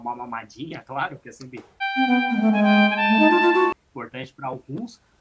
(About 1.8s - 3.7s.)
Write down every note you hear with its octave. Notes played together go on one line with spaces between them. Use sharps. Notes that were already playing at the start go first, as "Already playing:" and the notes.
Already playing: G5
C4
B3
A#3
G#3
A3
G#3 G#5
G5
G#5
A5
A3
D#4
F4
F4
F#4